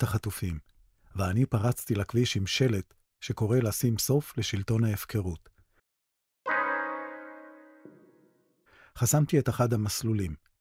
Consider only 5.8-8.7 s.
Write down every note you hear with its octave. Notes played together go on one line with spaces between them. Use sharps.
C#4 D#4 B4 C5